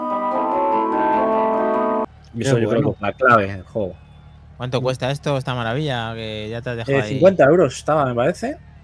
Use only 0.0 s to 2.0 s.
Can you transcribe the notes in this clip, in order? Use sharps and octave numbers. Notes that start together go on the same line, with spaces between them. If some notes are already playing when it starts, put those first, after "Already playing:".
Already playing: B3 D#4
G3
C4 E4 A4
F#3
A3 E4
D#3
A3 C4
G3
D#4 F#4
B3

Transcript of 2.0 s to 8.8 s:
Y eso yo creo que es la clave del juego. ¿Cuánto cuesta esto, esta maravilla? Que ya te has dejado Eh, ahí. 50 euros estaba, me parece.